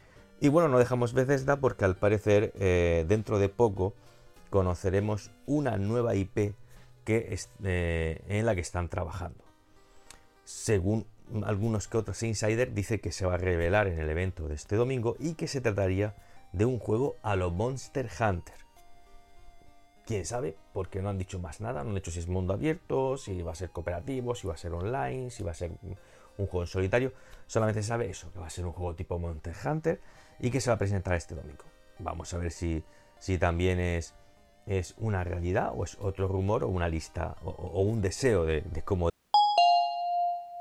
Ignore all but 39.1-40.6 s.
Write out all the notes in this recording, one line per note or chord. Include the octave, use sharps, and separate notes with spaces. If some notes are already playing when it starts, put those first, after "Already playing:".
G#5
F5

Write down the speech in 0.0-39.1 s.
Y bueno, no dejamos Bethesda porque al parecer eh, dentro de poco conoceremos una nueva IP que eh, en la que están trabajando. Según algunos que otros insiders dice que se va a revelar en el evento de este domingo y que se trataría de un juego a lo Monster Hunter. Quién sabe, porque no han dicho más nada, no han dicho si es mundo abierto, si va a ser cooperativo, si va a ser online, si va a ser un juego en solitario. Solamente sabe eso, que va a ser un juego tipo Monster Hunter y que se va a presentar este domingo. Vamos a ver si, si también es es una realidad o es otro rumor o una lista o, un deseo de, como